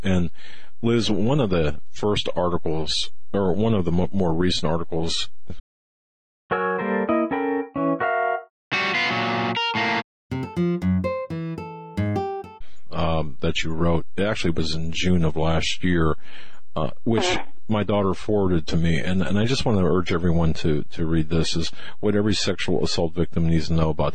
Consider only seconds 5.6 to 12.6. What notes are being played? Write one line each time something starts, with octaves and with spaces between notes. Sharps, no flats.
F#3 F#4 A#4 G#5 E6
G3 A#3 A4 A#4 C5
A#3 E4 D#5
C#4 A4 A#4 G5 B5
E3 C#4
F#4 A#4 E5 F5
G3 F#4
B3 F4
A#2 F#3
A#4
A2 A#3
C3
A4
F3
F#2
C5
E3
A4
G#2
G4
A4